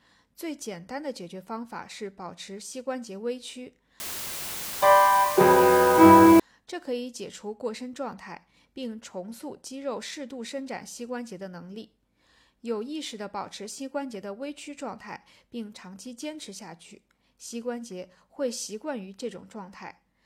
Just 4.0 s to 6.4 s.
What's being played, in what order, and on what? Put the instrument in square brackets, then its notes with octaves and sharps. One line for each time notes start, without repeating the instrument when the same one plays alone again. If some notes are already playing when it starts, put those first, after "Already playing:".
[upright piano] D5 [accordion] G5 B5 C6
[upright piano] F2 F#3 [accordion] B4 D#5 G5
[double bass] G2 E4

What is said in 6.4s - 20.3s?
这可以解除过伸状态，并重塑肌肉适度伸展膝关节的能力。有意识地保持膝关节的微曲状态，并长期坚持下去，膝关节会习惯于这种状态，